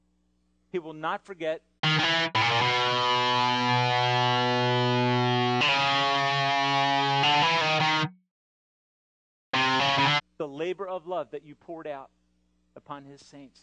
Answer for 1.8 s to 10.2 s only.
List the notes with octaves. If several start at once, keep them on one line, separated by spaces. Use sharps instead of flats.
D#3
D#3
E3
A2
A#2
A#2
B2
D3
C#3
D3
E3
D#3
D#3
C3
C#3
C#3
D3